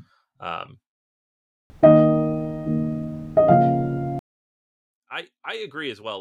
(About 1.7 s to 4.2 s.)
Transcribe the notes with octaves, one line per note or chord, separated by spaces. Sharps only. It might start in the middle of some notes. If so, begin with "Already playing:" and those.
D#3 A#3 D#5
D#3 A#3
D#5
C#3 F3 A#3 F5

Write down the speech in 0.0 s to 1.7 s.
Um,